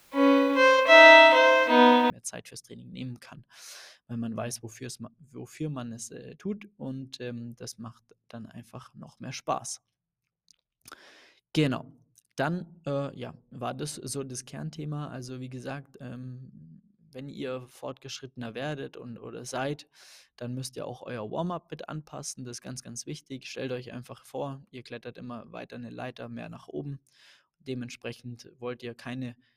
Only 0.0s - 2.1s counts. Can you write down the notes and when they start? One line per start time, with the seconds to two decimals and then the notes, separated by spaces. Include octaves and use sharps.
0.14 C#4 B4
0.57 C5
0.87 D#4 E5
1.34 C5
1.68 B3 D#4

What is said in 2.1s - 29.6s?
mehr Zeit fürs Training nehmen kann, weil man weiß, wofür man es äh, tut und ähm, das macht dann einfach noch mehr Spaß. Genau. Dann, äh, ja, war das so das Kernthema. Also wie gesagt, ähm, wenn ihr fortgeschrittener werdet und oder seid, dann müsst ihr auch euer Warm-up mit anpassen. Das ist ganz, ganz wichtig. Stellt euch einfach vor, ihr klettert immer weiter eine Leiter mehr nach oben. Dementsprechend wollt ihr keine